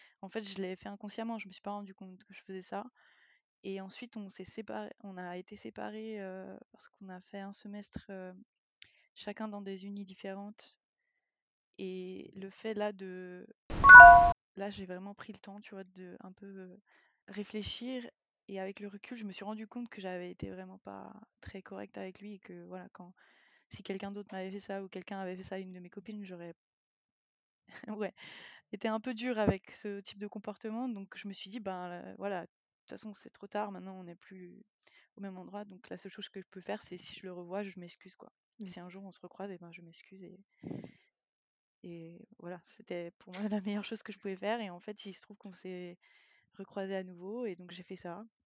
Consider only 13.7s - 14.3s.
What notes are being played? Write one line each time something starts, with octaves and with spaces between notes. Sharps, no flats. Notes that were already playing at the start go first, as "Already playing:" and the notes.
C#6
F#6
B5
F5